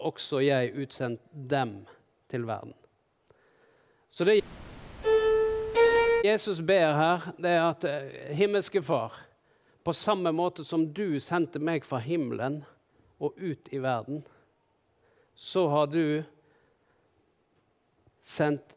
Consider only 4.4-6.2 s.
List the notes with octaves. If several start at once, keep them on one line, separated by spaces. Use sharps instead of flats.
A4
A#4